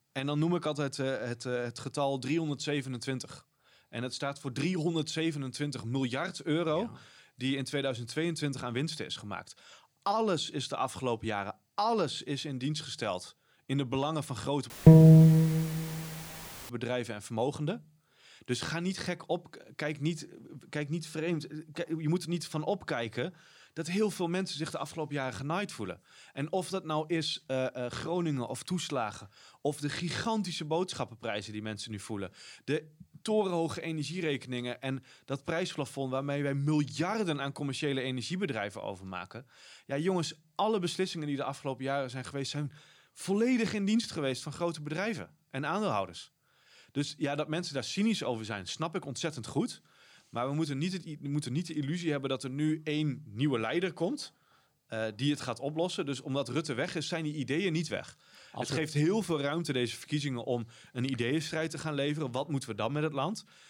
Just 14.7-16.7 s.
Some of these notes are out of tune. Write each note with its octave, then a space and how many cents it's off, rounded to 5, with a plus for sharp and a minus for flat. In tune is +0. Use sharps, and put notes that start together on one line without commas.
D#3 +45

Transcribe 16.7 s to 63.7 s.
bedrijven en vermogenden. Dus ga niet gek op, kijk niet, kijk niet vreemd. Je moet er niet van opkijken dat heel veel mensen zich de afgelopen jaren genaaid voelen. En of dat nou is uh, uh, Groningen of toeslagen, of de gigantische boodschappenprijzen die mensen nu voelen, de torenhoge energierekeningen en dat prijsplafond waarmee wij miljarden aan commerciële energiebedrijven overmaken. Ja, jongens, alle beslissingen die de afgelopen jaren zijn geweest zijn volledig in dienst geweest van grote bedrijven en aandeelhouders. Dus ja, dat mensen daar cynisch over zijn, snap ik ontzettend goed. Maar we moeten niet, het, we moeten niet de illusie hebben dat er nu één nieuwe leider komt. Uh, die het gaat oplossen. Dus omdat Rutte weg is, zijn die ideeën niet weg. Als het geeft heel veel ruimte, deze verkiezingen, om een ideeënstrijd te gaan leveren. Wat moeten we dan met het land?